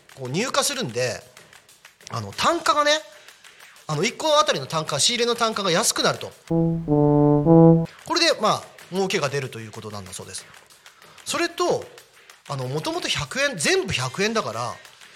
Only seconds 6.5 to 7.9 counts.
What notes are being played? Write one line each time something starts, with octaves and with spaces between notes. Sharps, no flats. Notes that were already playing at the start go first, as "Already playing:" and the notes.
Already playing: E3
D3
E3